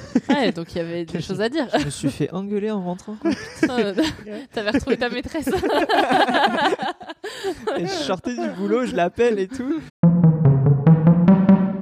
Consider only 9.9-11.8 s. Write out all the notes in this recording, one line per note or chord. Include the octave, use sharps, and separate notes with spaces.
F3
E3
C#3
D3
E3
F3
G3
G3